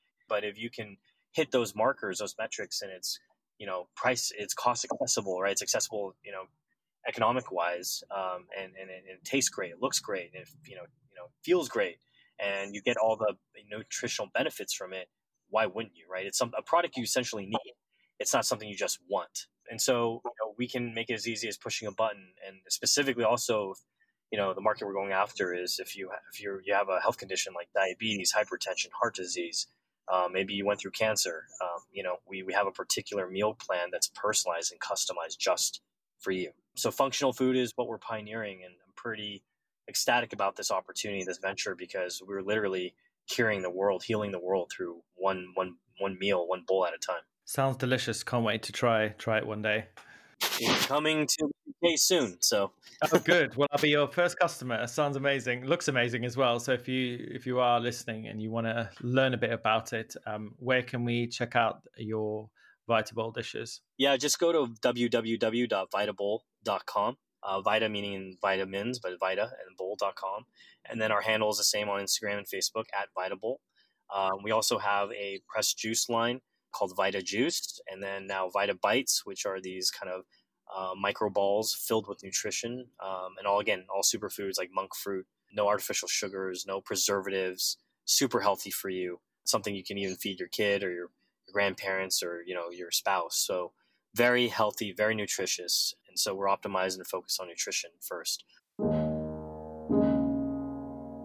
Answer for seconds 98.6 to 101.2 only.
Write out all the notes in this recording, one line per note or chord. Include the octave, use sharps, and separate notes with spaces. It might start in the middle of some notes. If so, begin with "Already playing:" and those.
D#2 D#3 G#3
D#2 C#3 G#3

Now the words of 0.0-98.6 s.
But if you can hit those markers those metrics and it's you know price it's cost accessible right? It's accessible you know economic wise um, and, and, and it tastes great it looks great and it, you know you know feels great and you get all the nutritional benefits from it why wouldn't you right? It's some a product you essentially need. It's not something you just want and so you know, we can make it as easy as pushing a button and specifically also you know the market we're going after is if you if you you have a health condition like diabetes hypertension heart disease uh, maybe you went through cancer. Um, you know, we, we have a particular meal plan that's personalized and customized just for you. So functional food is what we're pioneering, and I'm pretty ecstatic about this opportunity, this venture, because we're literally curing the world, healing the world through one one one meal, one bowl at a time. Sounds delicious. Can't wait to try try it one day. It's coming to UK soon. So oh, good. Well, I'll be your first customer. Sounds amazing. Looks amazing as well. So if you if you are listening and you want to learn a bit about it, um, where can we check out your VitaBowl dishes? Yeah, just go to www.vitabowl.com. Uh, Vita meaning vitamins, but Vita and bowl.com. And then our handle is the same on Instagram and Facebook at VitaBowl. Um, we also have a pressed juice line called Vita Juice, and then now Vita Bites, which are these kind of uh, micro balls filled with nutrition, um, and all again all superfoods like monk fruit, no artificial sugars, no preservatives, super healthy for you. Something you can even feed your kid or your, your grandparents or you know your spouse. So very healthy, very nutritious, and so we're optimized and focused on nutrition first.